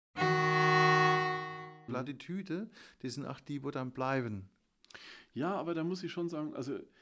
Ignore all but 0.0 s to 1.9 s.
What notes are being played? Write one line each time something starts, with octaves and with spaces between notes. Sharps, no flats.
D#3 F#4